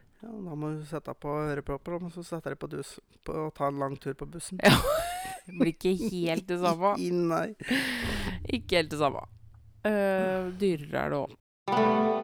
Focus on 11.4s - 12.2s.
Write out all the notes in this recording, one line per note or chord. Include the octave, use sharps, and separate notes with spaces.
G3 A3 B3